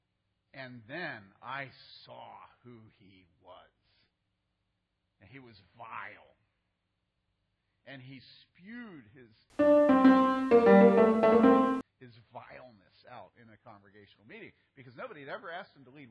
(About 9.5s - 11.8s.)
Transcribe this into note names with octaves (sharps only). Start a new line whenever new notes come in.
D4
C4
C4
A#3
G3
A#3
A3
A3
A#3
C4